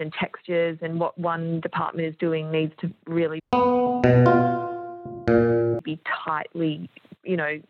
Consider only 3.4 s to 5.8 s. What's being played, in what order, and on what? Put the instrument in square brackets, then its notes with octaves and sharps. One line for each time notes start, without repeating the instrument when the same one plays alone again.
[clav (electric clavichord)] B3
B2
F4
A#2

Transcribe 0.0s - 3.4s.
and textures and what one department is doing needs to really